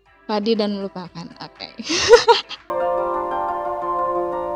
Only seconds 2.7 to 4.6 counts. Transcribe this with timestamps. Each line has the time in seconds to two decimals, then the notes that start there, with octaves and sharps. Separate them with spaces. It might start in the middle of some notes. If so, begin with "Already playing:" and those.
Already playing: F3 A#3 D4 C5 D5
2.80 F4 F5
2.98 G3
3.14 D4
3.31 D4 G5
3.48 F4
3.65 F4
3.81 F3 C6
3.99 F4
4.15 F3
4.32 D4 A#5